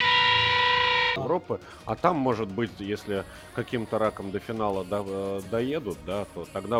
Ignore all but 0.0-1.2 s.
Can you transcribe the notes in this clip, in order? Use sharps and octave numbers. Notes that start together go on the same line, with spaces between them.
A#4 B4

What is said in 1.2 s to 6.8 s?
Европы. А там, может быть, если каким-то раком до финала до, э, доедут, да, то тогда